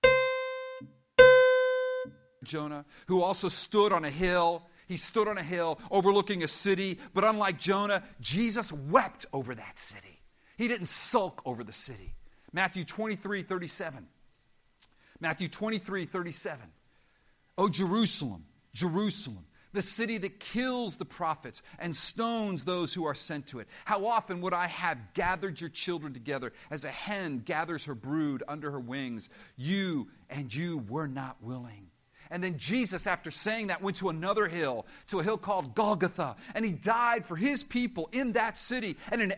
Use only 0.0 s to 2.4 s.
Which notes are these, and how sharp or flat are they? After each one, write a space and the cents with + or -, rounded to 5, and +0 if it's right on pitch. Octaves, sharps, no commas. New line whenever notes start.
C5 -15
C5 -40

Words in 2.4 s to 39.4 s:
Jonah, who also stood on a hill. He stood on a hill overlooking a city, but unlike Jonah, Jesus wept over that city. He didn't sulk over the city. Matthew 23 37. Matthew 23 37. Oh, Jerusalem, Jerusalem, the city that kills the prophets and stones those who are sent to it. How often would I have gathered your children together as a hen gathers her brood under her wings? You and you were not willing. And then Jesus, after saying that, went to another hill, to a hill called Golgotha, and he died for his people in that city and in